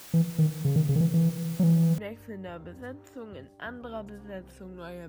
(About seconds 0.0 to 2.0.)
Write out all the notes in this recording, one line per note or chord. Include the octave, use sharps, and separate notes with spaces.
E3
D#3
C#3
D#3
C#3
D#3
E3
E3
F#3
E3